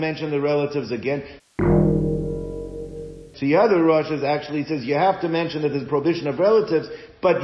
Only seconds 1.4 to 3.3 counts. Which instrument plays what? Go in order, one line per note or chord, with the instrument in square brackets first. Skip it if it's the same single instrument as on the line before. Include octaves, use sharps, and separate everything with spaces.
[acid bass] F#1 [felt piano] D#3 G3 F4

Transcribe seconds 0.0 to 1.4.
mention the relatives again?